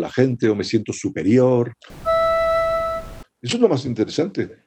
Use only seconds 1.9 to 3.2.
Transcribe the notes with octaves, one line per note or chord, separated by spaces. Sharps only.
E5 E6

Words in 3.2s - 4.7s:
Eso es lo más interesante.